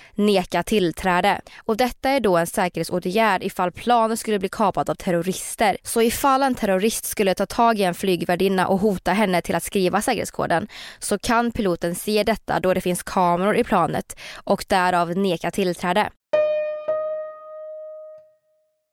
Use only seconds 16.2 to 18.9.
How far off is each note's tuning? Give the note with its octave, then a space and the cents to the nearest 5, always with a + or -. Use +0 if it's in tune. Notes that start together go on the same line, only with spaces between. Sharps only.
D#5 -40
D#5 -5